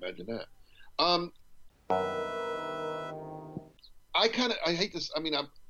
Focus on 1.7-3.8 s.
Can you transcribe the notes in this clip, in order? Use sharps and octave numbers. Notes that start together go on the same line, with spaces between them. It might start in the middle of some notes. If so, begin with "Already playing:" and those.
G1 F#2 C3 D#3 A#4 B4 E5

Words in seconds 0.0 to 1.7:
Imagine that. Um,